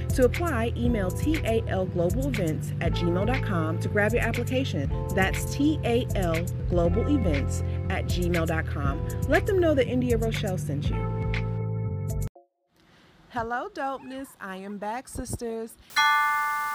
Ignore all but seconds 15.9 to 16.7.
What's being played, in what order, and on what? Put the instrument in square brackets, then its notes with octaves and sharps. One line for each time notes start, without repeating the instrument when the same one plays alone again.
[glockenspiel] A5 D6 F#6 A6 C7